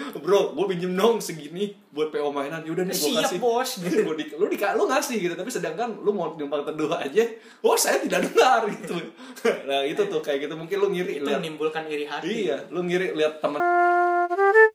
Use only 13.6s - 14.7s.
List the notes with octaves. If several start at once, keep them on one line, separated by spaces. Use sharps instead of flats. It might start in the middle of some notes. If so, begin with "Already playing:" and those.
Already playing: F4
F4
G4
A4